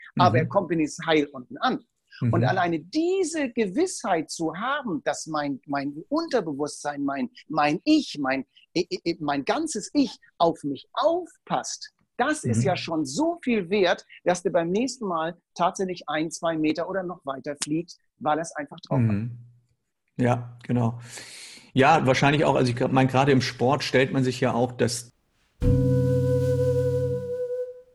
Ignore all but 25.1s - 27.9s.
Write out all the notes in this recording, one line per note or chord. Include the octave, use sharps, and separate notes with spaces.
F#2 C3 B4